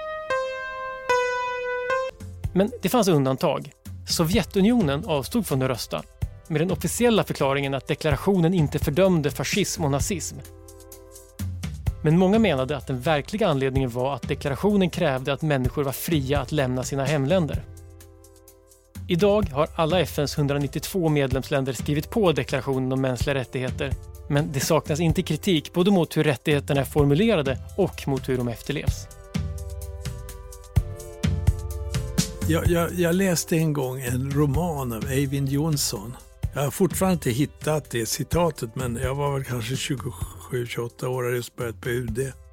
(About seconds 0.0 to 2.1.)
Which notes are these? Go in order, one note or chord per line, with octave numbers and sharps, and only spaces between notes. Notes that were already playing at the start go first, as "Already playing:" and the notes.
Already playing: D#5
C5
B4
C5